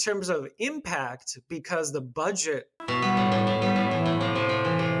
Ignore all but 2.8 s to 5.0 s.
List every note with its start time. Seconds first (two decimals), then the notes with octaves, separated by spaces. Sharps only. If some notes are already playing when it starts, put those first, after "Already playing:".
Already playing: E4
2.88 B2
3.02 G3 B3
3.17 A2
3.32 A2
3.47 A2
3.62 G3 B3
3.76 A2
3.90 A2 E3
4.06 A2
4.20 C3 F3
4.35 C3
4.49 C3
4.65 E3
4.79 C3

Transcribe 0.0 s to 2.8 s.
terms of impact, because the budget